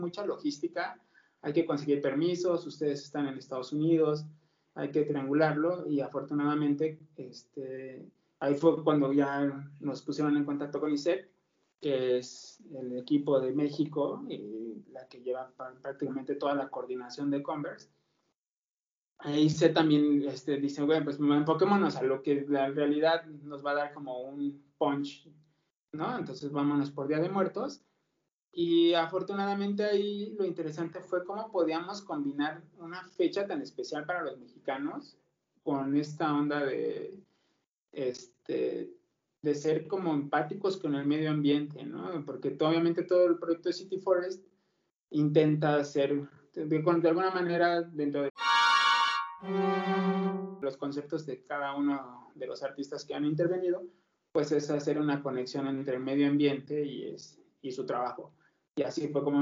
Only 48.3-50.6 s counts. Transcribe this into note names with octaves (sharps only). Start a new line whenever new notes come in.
A#5 C#6 D6 F6 F#6 G#6
F#3 G3 G4